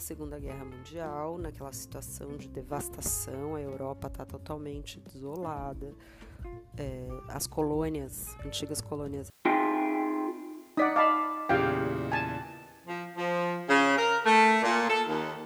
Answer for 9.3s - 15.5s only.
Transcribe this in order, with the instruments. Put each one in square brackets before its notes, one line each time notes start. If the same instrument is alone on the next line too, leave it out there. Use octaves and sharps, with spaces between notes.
[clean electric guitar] C4 D#4 F4 G#4 E5 G5
[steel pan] D#4 D5 F#5 [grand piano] D#6 B6
[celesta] D#5 D6 [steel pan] F5 A5 B5
[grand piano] E2 A#2 C#3 [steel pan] G4 F5 G5
[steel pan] G#5 A5
[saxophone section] F3
F3
C#3
A#4
A3
A#2
A4
D#2